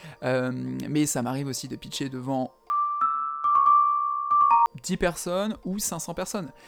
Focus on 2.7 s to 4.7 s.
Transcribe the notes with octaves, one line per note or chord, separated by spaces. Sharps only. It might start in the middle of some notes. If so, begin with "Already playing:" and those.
Already playing: D6
E6
D6
C#6
D6
D6
C#6
A#5